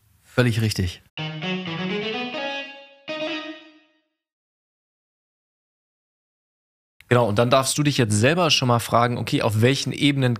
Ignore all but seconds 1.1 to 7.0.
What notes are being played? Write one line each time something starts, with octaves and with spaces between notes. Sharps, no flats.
D#3
F#3
E3
F#3
G#3
A3
B3
D#4
C#4
D#4
D#4
E4
D#4